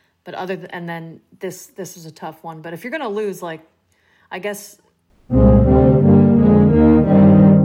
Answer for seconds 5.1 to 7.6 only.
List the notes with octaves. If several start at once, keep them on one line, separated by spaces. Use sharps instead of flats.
C2 A#2 G#3 C4
D2 C3 G3 C4
G2 D3 G3 A#3
F2 D3 G#3
D#2 D#3 A#3
G2 D#3 G3 C4